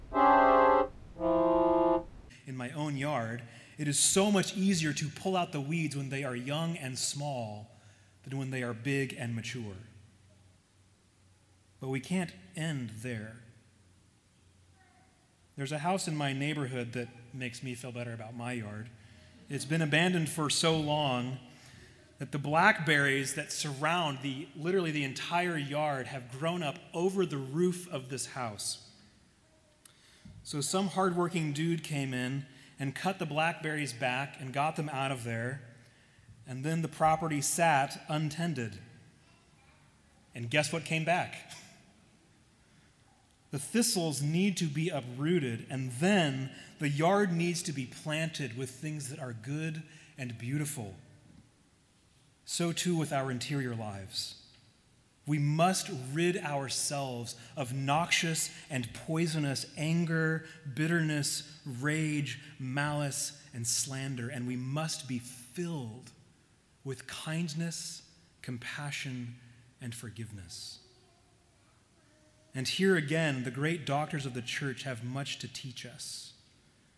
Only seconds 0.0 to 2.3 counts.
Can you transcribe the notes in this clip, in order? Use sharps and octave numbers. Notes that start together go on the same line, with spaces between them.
C#4 D4 G4 G#4 C5 E5
E3 F3